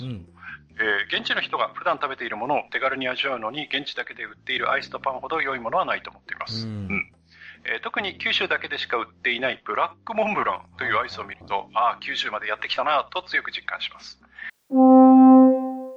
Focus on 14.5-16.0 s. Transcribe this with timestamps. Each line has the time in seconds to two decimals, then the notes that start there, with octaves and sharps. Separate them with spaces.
14.73 C4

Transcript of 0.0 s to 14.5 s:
うん。えー現地の人が普段食べているものを手軽に味わうのに、現地だけで売っているアイスとパンほど良いものはないと思っています。うんえー特に九州だけでしか売っていないブラックモンブランというアイスを見ると、ああ、九州までやってきたなと強く実感します。